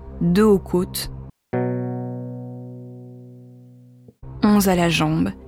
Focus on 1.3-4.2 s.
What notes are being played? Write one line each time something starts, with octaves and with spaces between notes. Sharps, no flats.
B2 F#3